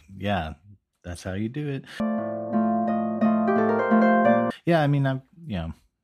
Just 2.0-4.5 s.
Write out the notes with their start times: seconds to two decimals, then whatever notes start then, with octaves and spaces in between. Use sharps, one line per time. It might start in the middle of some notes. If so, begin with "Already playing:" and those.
Already playing: F3 A3 C5 D5
2.18 A2
2.53 F3 A3
2.87 A2 D#5
3.21 F3 A3 D#5
3.47 G4
3.56 A2 A4
3.69 A#4
3.79 C5
3.90 F3 A3
4.01 C5
4.24 A#2 D5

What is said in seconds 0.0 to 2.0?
yeah that's how you do it.